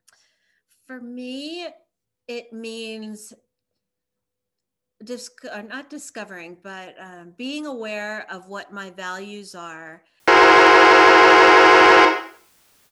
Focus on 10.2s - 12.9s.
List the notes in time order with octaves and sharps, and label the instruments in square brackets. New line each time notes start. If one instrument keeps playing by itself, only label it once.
[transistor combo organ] E4 F#4 G#4 A#4 C5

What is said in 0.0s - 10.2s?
For me it means dis- uh, not discovering, but um, being aware of what my values are